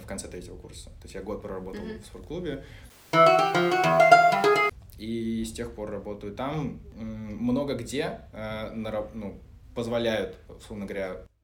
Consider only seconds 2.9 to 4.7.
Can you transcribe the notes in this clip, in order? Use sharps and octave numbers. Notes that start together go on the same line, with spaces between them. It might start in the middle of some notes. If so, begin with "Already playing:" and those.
E3
F#4
G4
F3
F#4
E2
F5
F5
G3
G#4
G#4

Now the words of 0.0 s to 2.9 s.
в конце третьего курса. То есть я год проработал mm-hmm. в спортклубе,